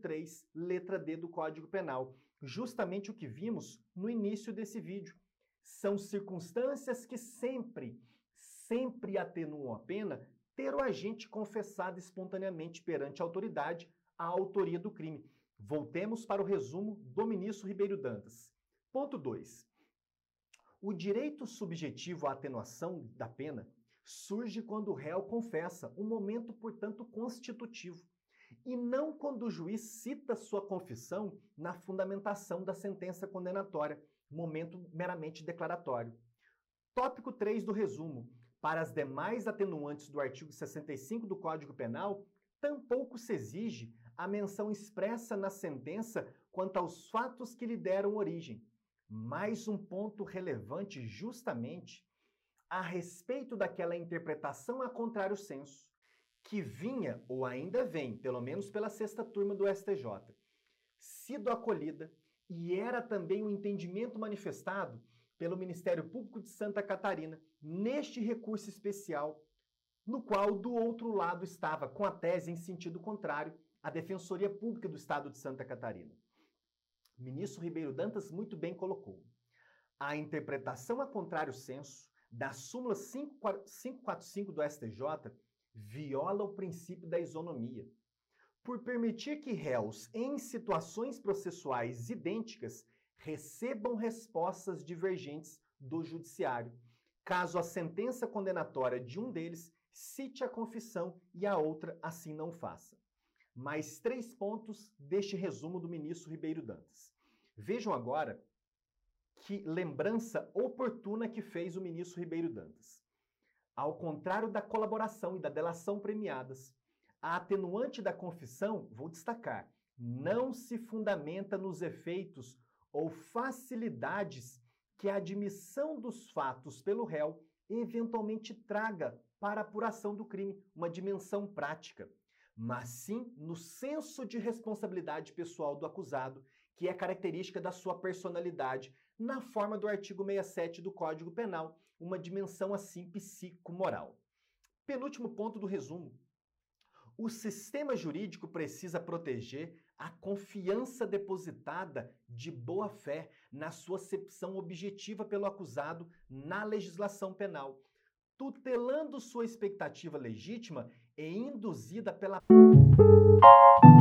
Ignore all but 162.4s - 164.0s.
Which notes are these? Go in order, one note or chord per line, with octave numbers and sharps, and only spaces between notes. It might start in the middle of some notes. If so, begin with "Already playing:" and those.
A3 F#4
D#2 A2 C#3
G2 G#4 A4
C#5 F5 G#5 A#5 C6
A#2 D3 E3 B3 A5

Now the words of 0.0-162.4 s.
3, letra D do Código Penal, justamente o que vimos no início desse vídeo. São circunstâncias que sempre, sempre atenuam a pena ter o agente confessado espontaneamente perante a autoridade a autoria do crime. Voltemos para o resumo do ministro Ribeiro Dantas. Ponto 2. O direito subjetivo à atenuação da pena surge quando o réu confessa, um momento, portanto, constitutivo, e não quando o juiz cita sua confissão na fundamentação da sentença condenatória, momento meramente declaratório. Tópico 3 do resumo. Para as demais atenuantes do artigo 65 do Código Penal, tampouco se exige a menção expressa na sentença quanto aos fatos que lhe deram origem. Mais um ponto relevante, justamente, a respeito daquela interpretação a contrário senso, que vinha, ou ainda vem, pelo menos pela sexta turma do STJ, sido acolhida e era também o um entendimento manifestado pelo Ministério Público de Santa Catarina neste recurso especial, no qual do outro lado estava, com a tese em sentido contrário, a Defensoria Pública do Estado de Santa Catarina. O ministro Ribeiro Dantas muito bem colocou. A interpretação a contrário senso da súmula 545 do STJ viola o princípio da isonomia, por permitir que réus em situações processuais idênticas recebam respostas divergentes do judiciário, caso a sentença condenatória de um deles cite a confissão e a outra assim não faça mais três pontos deste resumo do ministro Ribeiro Dantas. Vejam agora que lembrança oportuna que fez o ministro Ribeiro Dantas. Ao contrário da colaboração e da delação premiadas, a atenuante da confissão, vou destacar, não se fundamenta nos efeitos ou facilidades que a admissão dos fatos pelo réu eventualmente traga para a apuração do crime, uma dimensão prática mas sim no senso de responsabilidade pessoal do acusado, que é característica da sua personalidade, na forma do artigo 67 do Código Penal, uma dimensão assim psicomoral. Penúltimo ponto do resumo. O sistema jurídico precisa proteger a confiança depositada de boa fé na sua acepção objetiva pelo acusado na legislação penal, tutelando sua expectativa legítima e induzida pela